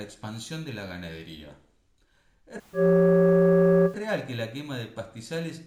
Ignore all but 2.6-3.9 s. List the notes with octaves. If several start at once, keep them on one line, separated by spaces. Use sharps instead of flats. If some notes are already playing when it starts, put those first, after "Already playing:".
F3 G4 C#5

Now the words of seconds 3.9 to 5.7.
real que la quema de pastizales